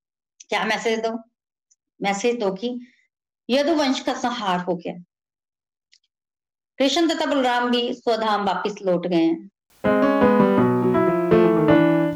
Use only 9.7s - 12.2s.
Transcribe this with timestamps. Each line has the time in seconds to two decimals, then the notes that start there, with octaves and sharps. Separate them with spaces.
9.84 G#3 C4
10.02 C#4
10.21 G#3 B3
10.40 G3
10.58 B2 F#3
10.82 F#3
10.94 E4
11.07 F3
11.31 F3 A3
11.44 E3
11.57 D#3
11.68 E3 D4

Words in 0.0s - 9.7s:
क्या मैसेज दो? मैसेज दो कि यदुवंश का संहार हो गया। कृष्ण तथा बलराम भी स्वधाम वापिस लौट गए हैं